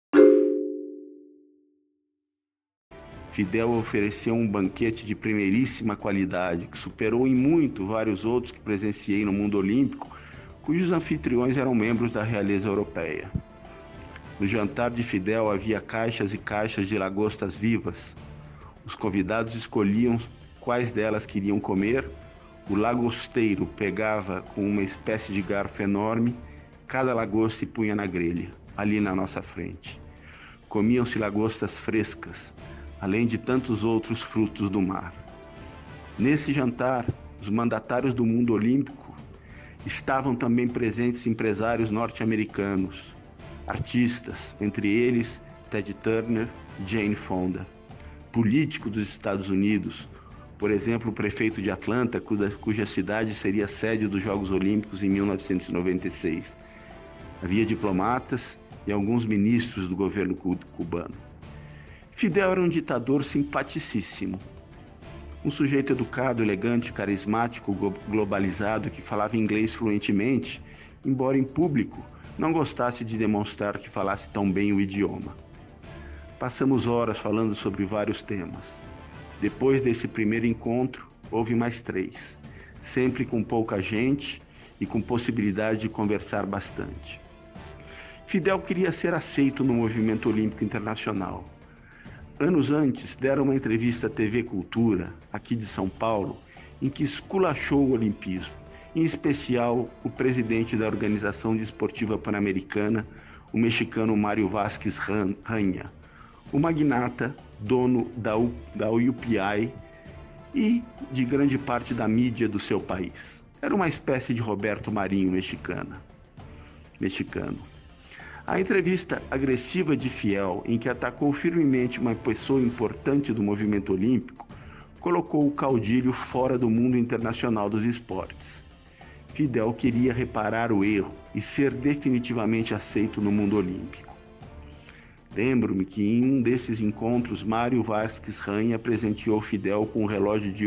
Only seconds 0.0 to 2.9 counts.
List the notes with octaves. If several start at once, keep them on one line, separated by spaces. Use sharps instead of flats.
D4 F4 F#4 G#4 C5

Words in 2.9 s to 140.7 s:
Fidel ofereceu um banquete de primeiríssima qualidade, que superou em muito vários outros que presenciei no mundo olímpico, cujos anfitriões eram membros da realeza europeia. No jantar de Fidel havia caixas e caixas de lagostas vivas, os convidados escolhiam quais delas queriam comer. O lagosteiro pegava com uma espécie de garfo enorme cada lagosta e punha na grelha, ali na nossa frente. Comiam-se lagostas frescas, além de tantos outros frutos do mar. Nesse jantar, os mandatários do mundo olímpico estavam também presentes empresários norte-americanos, artistas, entre eles Ted Turner e Jane Fonda, políticos dos Estados Unidos, por exemplo, o prefeito de Atlanta, cuja cidade seria sede dos Jogos Olímpicos em 1996. Havia diplomatas e alguns ministros do governo cubano. Fidel era um ditador simpaticíssimo. Um sujeito educado, elegante, carismático, globalizado, que falava inglês fluentemente, embora em público não gostasse de demonstrar que falasse tão bem o idioma. Passamos horas falando sobre vários temas. Depois desse primeiro encontro, houve mais três, sempre com pouca gente e com possibilidade de conversar bastante. Fidel queria ser aceito no movimento olímpico internacional. Anos antes, deram uma entrevista à TV Cultura, aqui de São Paulo, em que esculachou o olimpismo, em especial o presidente da Organização Desportiva Pan-Americana, o mexicano Mário Vasquez Ranha, o magnata dono da, U, da UPI e de grande parte da mídia do seu país. Era uma espécie de Roberto Marinho mexicana. Mexicano. A entrevista agressiva de Fiel, em que atacou firmemente uma pessoa importante do movimento olímpico, colocou o caudilho fora do mundo internacional dos esportes. Fidel queria reparar o erro e ser definitivamente aceito no mundo olímpico. Lembro-me que em um desses encontros, Mário Vasques Ranha presenteou Fidel com um relógio de